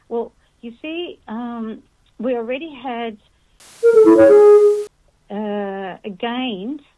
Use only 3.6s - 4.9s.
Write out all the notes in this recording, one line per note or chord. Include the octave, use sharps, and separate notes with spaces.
A#4
A4
E4
C#5
G#4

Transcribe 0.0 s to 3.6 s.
Well, you see, um, we already had